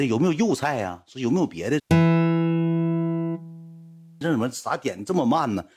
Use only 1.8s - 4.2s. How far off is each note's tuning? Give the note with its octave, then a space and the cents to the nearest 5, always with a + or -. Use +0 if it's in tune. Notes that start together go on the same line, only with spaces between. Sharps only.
E3 +10